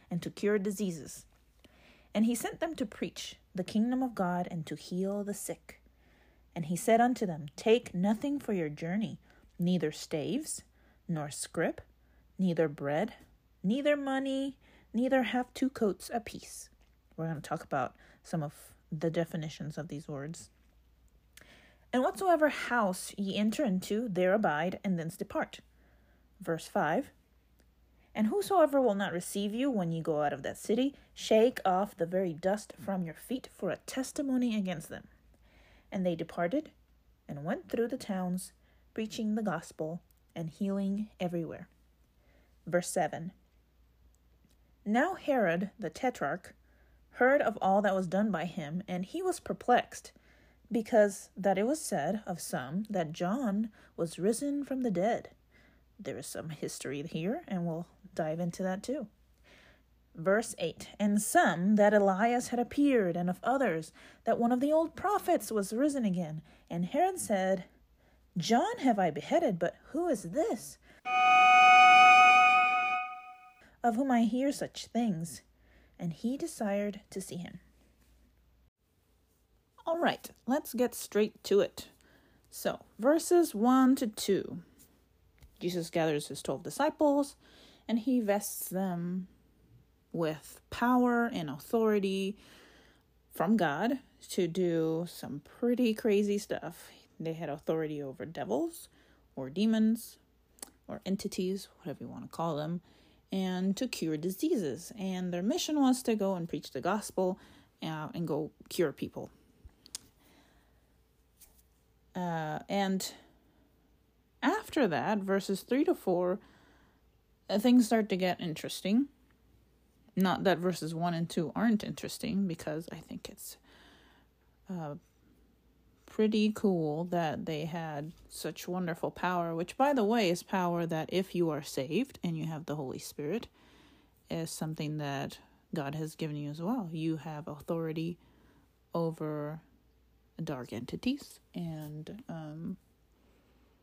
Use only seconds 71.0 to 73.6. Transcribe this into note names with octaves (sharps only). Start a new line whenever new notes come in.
F#5 D#6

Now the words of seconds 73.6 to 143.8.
of whom I hear such things? And he desired to see him. All right, let's get straight to it. So, verses 1 to 2. Jesus gathers his 12 disciples and he vests them with power and authority from God to do some pretty crazy stuff. They had authority over devils or demons or entities, whatever you want to call them, and to cure diseases. And their mission was to go and preach the gospel uh, and go cure people. Uh, and after that, verses 3 to 4, uh, things start to get interesting. Not that verses 1 and 2 aren't interesting, because I think it's uh, pretty cool that they had such wonderful power, which, by the way, is power that if you are saved and you have the Holy Spirit, is something that God has given you as well. You have authority over dark entities and um,